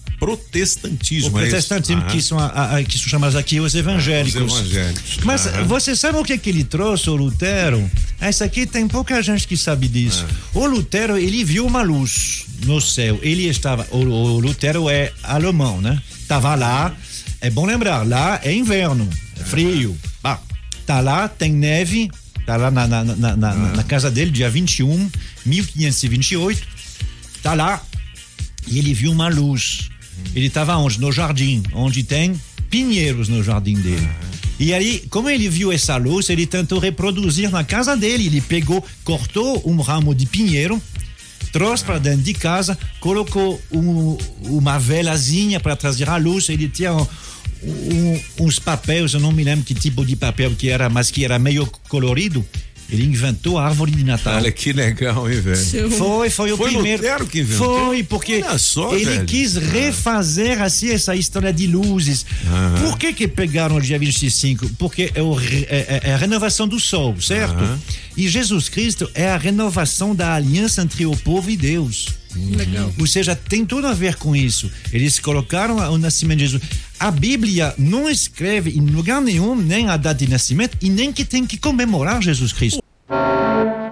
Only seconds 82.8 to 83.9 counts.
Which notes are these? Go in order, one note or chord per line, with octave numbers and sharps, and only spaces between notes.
D#2 C3 C#4
A3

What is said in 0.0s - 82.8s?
protestantismo. o é isso? protestantismo, Aham. que são, a- a- que são chamados aqui os evangélicos. Os evangélicos. Mas Aham. você sabe o que, que ele trouxe, o Lutero? Essa aqui tem pouca gente que sabe disso. Ah. O Lutero, ele viu uma luz no céu. Ele estava. O, o Lutero é alemão, né? Estava lá. É bom lembrar, lá é inverno, é frio. Bah, tá lá, tem neve. Tá lá na, na, na, na, Ah. na casa dele, dia 21, 1528. Tá lá, e ele viu uma luz. Ele estava onde? No jardim, onde tem pinheiros no jardim dele. E aí, como ele viu essa luz, ele tentou reproduzir na casa dele. Ele pegou, cortou um ramo de pinheiro, trouxe para dentro de casa, colocou um- uma velazinha para trazer a luz. Ele tinha um- um- uns papéis, eu não me lembro que tipo de papel que era, mas que era meio colorido. Ele inventou a árvore de Natal. Olha que legal, hein, velho? Foi, foi o Foi primeiro. Lutero que inventou? Foi, porque só, ele velho. quis refazer assim essa história de luzes. Aham. Por que que pegaram o dia 25? Porque é, o é- é- é a renovação do sol, certo? Aham. E Jesus Cristo é a renovação da aliança entre o povo e Deus. Legal. Ou seja, tem tudo a ver com isso. Eles colocaram o nascimento de Jesus. A Bíblia não escreve em lugar nenhum nem a data de nascimento e nem que tem que comemorar Jesus Cristo.